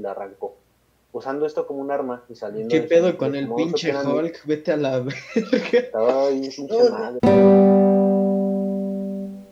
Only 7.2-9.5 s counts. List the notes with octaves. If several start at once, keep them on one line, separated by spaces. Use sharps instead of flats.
G3 B3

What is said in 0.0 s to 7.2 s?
la arrancó, usando esto como un arma y saliendo ¿Qué pedo con el pinche. Hulk? Vete a la verga. Estaba ahí pinche madre,